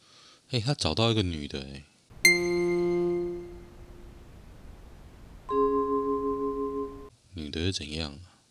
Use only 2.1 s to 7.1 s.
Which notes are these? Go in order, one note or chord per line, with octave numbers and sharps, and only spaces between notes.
F3 C7
C#4 G#4 C6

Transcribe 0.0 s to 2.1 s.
哎，他找到一个女的，哎，